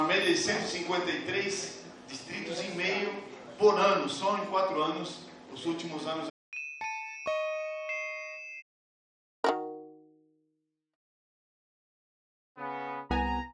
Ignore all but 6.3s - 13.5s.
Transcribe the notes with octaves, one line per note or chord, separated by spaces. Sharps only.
D#7 E7
A5 C#7 D#7
D#5 C#6
C7 E7
D#3 F#4 A#4
C#3 B3
C2 B3 G#5 A#5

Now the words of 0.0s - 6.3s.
média de 153 distritos e meio por ano, só em 4 anos, os últimos anos